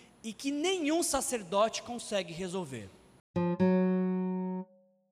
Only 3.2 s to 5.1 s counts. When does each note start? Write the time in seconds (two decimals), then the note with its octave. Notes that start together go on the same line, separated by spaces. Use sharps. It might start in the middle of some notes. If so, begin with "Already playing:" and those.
3.36 F3
3.60 F#3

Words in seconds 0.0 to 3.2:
e que nenhum sacerdote consegue resolver.